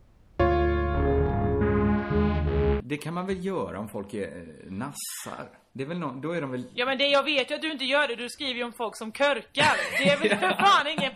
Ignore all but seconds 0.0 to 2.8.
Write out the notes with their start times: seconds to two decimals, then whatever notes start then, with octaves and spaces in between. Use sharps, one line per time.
0.39 D2 G#2 A3 F4 C#5
0.94 D#1 C#3
1.29 D1 G2 C#4
1.61 G#3
2.10 D#2 D3
2.47 C#2 G#3 G#4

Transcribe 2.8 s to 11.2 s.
Det kan man väl göra om folk är eh, nassar? Det är väl någon, då är de väl... Ja men det jag vet ju att du inte gör det, du skriver ju om folk som körkar. Det är väl för fan ingen